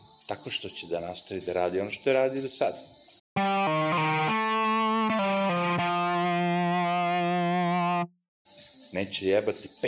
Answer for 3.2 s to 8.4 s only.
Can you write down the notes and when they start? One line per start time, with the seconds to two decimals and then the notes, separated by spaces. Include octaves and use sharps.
3.37 G3
3.67 D#3
3.92 F3
3.97 D#3
4.28 A3
5.10 A3
5.19 G3
5.49 F3
5.79 F3